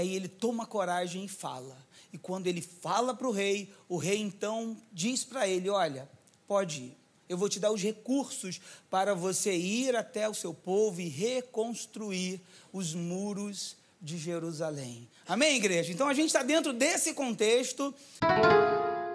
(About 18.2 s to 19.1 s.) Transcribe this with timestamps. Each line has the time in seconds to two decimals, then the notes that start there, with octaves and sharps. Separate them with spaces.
18.22 E4
18.29 F#4
18.36 A3
18.43 F4
18.50 G#4